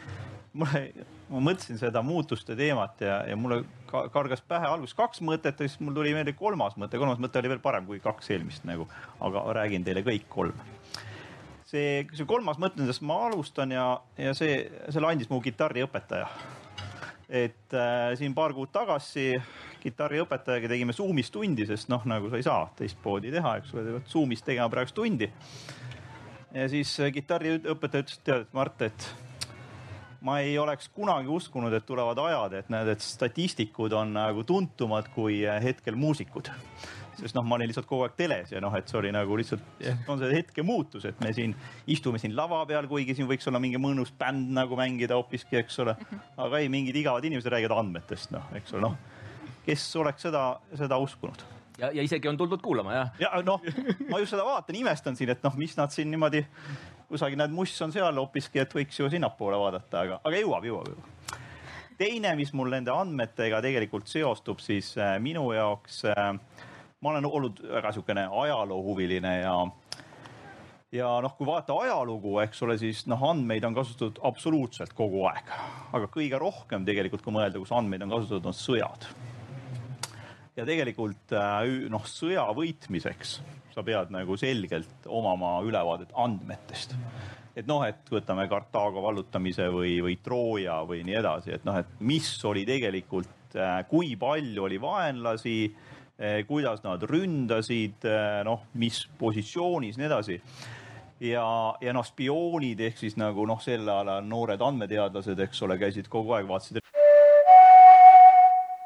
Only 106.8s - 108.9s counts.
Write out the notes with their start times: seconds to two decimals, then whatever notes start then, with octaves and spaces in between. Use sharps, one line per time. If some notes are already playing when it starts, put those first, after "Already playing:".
106.95 D5
107.46 F#5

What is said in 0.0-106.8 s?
mulle, ma mõtlesin seda muutuste teemat ja, ja mulle kargas pähe alguses kaks mõtet ja siis mul tuli meelde kolmas mõte, kolmas mõte oli veel parem kui kaks eelmist nagu, aga räägin teile kõik kolm see, see kolmas mõte, millest ma alustan ja, ja see, selle andis mu kitarriõpetaja. et äh, siin paar kuud tagasi kitarriõpetajaga tegime Zoom'is tundi, sest noh, nagu sa ei saa teistmoodi teha, eks ole, Zoom'is tegema praegu tundi ja siis äh, kitarriõpetaja ütles, et tead, Mart, et ma ei oleks kunagi uskunud, et tulevad ajad, et näed, et statistikud on nagu tuntumad kui äh, hetkel muusikud. sest noh, ma olin lihtsalt kogu aeg teles ja noh, et see oli nagu lihtsalt on see hetke muutus, et me siin istume siin lava peal, kuigi siin võiks olla mingi mõnus bänd nagu mängida hoopiski, eks ole. aga ei, mingid igavad inimesed räägivad andmetest, noh, eks ole, noh. kes oleks seda, seda uskunud ja, ja isegi on tuldud kuulama, jah? ja noh, ma just seda vaatan, imestan siin, et noh, mis nad siin niimoodi kusagil näed, muss on seal hoopiski, et võiks ju sinnapoole vaadata, aga, aga jõuab, jõuab, jõuab. teine, mis mul nende andmetega tegelikult seostub, siis äh, minu jaoks äh,, ma olen olnud väga sihukene ajaloohuviline ja ja noh, kui vaadata ajalugu, eks ole, siis noh, andmeid on kasutatud absoluutselt kogu aeg. aga kõige rohkem tegelikult, kui mõelda, kus andmeid on kasutatud, on sõjad ja tegelikult äh, noh, sõja võitmiseks sa pead nagu selgelt omama ülevaadet andmetest. et noh, et võtame Kartaago vallutamise või, või Trooja või nii edasi, et noh, et mis oli tegelikult, äh, kui palju oli vaenlasi, äh, kuidas nad ründasid, noh, mis positsioonis, nii edasi ja, ja noh, spioonid ehk siis nagu noh, sel ajal noored andmeteadlased, eks ole, käisid kogu aeg, vaatasid